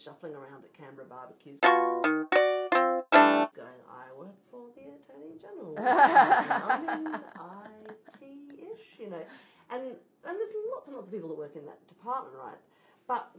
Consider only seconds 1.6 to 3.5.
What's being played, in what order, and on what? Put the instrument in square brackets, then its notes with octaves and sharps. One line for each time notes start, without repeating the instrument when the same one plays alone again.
[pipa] B2 F4 F#4 C#6
D#3
F#4 D5
C4 F4
E3 G3 A3 D4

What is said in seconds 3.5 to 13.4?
going, "I work for the Attorney General. I'm in IT-ish, you know." And and there's lots and lots of people that work in that department, right? But